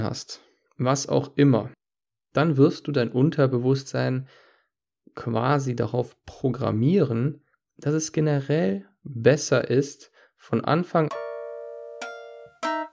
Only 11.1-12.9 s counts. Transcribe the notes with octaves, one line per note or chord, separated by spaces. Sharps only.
A#4 D5 E5 C#6
F5
D#4 E5